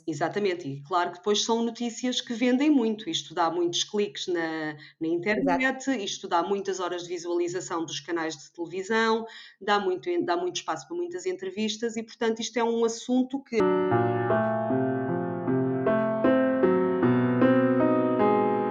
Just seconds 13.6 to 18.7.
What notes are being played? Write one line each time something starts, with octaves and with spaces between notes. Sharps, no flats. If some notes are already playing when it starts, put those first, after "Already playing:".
Already playing: F#3 D4
A#2
A3
C3
F3
C3
A3
C4
F#3
B2
C4
D#4
G#3